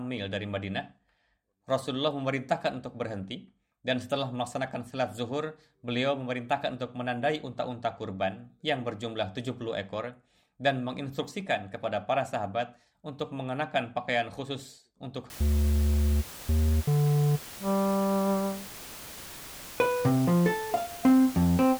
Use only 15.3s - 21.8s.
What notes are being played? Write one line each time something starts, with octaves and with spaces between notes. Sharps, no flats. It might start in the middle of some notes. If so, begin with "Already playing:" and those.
D2
D#2
D3
G3
B4
C3
F3
A4
F5
C4
F2
C4